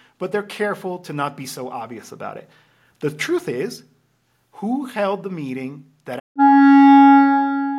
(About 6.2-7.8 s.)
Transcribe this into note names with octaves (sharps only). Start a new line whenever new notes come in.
C#4